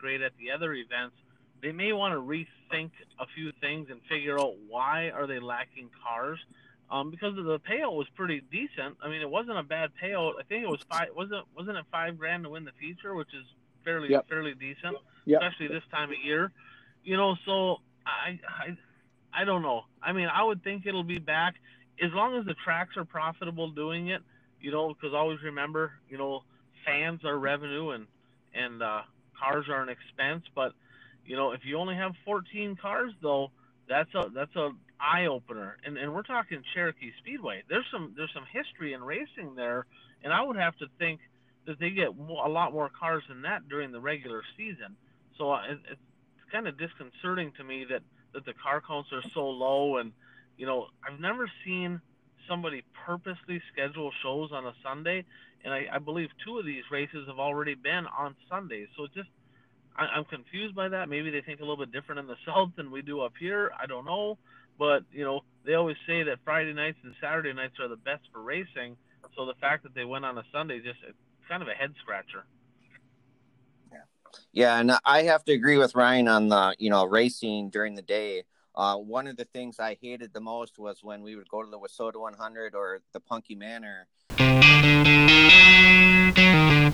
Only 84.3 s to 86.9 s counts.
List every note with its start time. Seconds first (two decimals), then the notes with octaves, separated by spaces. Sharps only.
84.40 C3
84.62 D3
84.83 D3
85.05 D3
85.28 D#3
85.49 F#3
86.37 F#3
86.53 D#3
86.70 D3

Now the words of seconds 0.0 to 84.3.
great at the other events, they may want to rethink a few things and figure out why are they lacking cars. Um, because the payout was pretty decent. I mean, it wasn't a bad payout. I think it was five. Wasn't wasn't it five grand to win the feature, which is fairly yep. fairly decent, yep. especially this time of year. You know, so I I I don't know. I mean, I would think it'll be back as long as the tracks are profitable doing it. You know, because always remember, you know, fans are revenue and and uh, cars are an expense. But you know, if you only have 14 cars, though, that's a that's a eye opener. And and we're talking Cherokee Speedway. There's some there's some history in racing there, and I would have to think that they get a lot more cars than that during the regular season. So uh, it, it's kind of disconcerting to me that that the car counts are so low. And you know, I've never seen somebody purposely schedule shows on a Sunday, and I, I believe two of these races have already been on Sundays. So just I'm confused by that. Maybe they think a little bit different in the South than we do up here. I don't know, but you know, they always say that Friday nights and Saturday nights are the best for racing. So the fact that they went on a Sunday just it's kind of a head scratcher. Yeah, yeah, and I have to agree with Ryan on the you know racing during the day. Uh, one of the things I hated the most was when we would go to the WISSOTA 100 or the Punky Manor,